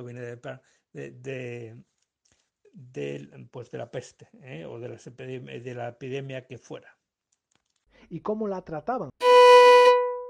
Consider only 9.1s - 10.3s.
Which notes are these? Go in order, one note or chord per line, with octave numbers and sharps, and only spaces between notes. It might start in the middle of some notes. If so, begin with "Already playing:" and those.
B4